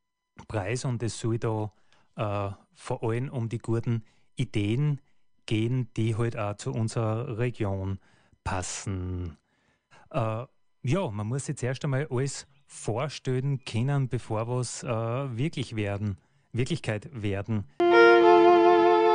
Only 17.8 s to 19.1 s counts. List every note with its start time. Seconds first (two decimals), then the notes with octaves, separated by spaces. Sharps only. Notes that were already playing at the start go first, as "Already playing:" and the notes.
Already playing: F4
17.92 A#4
18.23 A4
18.53 A4